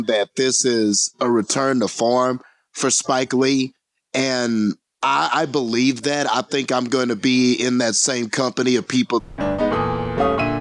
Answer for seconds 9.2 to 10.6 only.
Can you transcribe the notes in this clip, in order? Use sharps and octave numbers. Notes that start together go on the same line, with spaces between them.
D2 G2 D4
G#3 B3 D#4
E2 A#2 A4 D#6
D#1 A3 C#4 F5 D#6
A#2 D3 E5 D#7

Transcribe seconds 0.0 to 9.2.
that this is a return to form for Spike Lee. And I, I believe that. I think I'm going to be in that same company of people